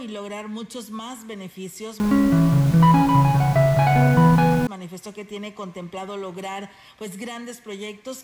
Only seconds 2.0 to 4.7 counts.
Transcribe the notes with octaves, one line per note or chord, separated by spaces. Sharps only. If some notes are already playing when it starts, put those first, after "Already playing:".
Already playing: G#3
C#4
E3
C#3
E3
B5
C#4 G#5
B5
C#3
G#5
C#3
F#5
C#3 E5
C#3 G#5
F#5
B3
E3 B5
B3 G#5